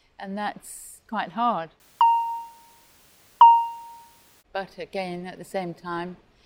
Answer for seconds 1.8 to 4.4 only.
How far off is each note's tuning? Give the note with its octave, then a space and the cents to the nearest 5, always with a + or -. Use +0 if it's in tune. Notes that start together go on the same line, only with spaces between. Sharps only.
A#5 -10
A#5 -5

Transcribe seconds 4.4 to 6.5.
But again, at the same time,